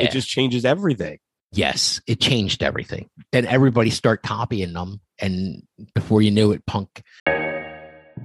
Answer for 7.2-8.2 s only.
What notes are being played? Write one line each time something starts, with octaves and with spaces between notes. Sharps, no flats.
D#2 D#4 C#5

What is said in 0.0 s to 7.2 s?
it just changes everything. Yes, it changed everything. Then everybody start copying them, and before you knew it, punk